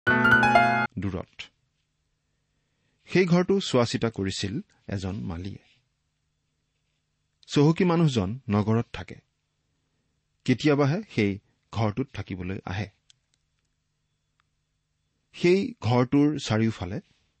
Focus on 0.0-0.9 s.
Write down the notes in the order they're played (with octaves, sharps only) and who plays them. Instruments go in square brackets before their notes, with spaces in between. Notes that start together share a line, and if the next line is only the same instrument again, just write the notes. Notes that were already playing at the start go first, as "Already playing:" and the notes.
[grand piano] B2 F#6
A3
F6
F#6
G#5
F5